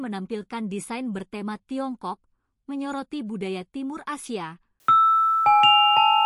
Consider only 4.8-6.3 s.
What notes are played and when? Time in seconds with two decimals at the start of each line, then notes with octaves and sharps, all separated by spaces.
4.88 E6
5.46 G#5
5.63 F7
5.97 A5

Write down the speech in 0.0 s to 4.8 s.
menampilkan desain bertema Tiongkok, menyoroti budaya Timur Asia,